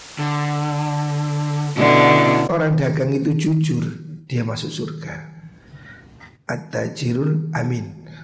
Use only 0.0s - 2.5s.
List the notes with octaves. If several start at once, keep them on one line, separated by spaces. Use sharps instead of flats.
D3
B2 D3 C#4 E4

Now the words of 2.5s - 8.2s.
orang dagang itu jujur Dia masuk surga At-tajirul amin